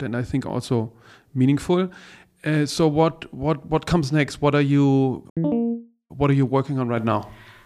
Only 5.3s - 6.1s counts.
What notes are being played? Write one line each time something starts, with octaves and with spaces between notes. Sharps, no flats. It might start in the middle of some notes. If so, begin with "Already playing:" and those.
E3
D4
A#3